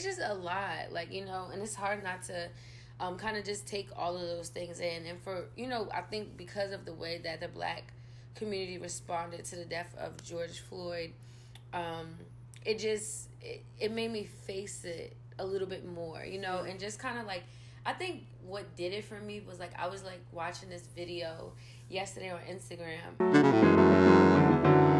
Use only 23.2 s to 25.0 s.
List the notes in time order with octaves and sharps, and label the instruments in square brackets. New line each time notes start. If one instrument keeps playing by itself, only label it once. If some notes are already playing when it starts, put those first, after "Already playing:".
Already playing: [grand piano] F#3 A3
[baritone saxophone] D3
C#3
A2
[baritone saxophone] F#2 [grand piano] E3 G#3
[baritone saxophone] F#2 [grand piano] F#3 A3
[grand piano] F#3 A3
E3 G#3
E3
D3
[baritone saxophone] E2 [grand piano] E3
[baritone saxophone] F#2 [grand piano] D3 F#3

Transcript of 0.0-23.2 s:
just a lot. Like, you know, and it's hard not to um, kind of just take all of those things in. And for, you know, I think because of the way that the black community responded to the death of George Floyd, um, it just, it, it made me face it a little bit more, you know, and just kind of like, I think what did it for me was like I was like watching this video yesterday on Instagram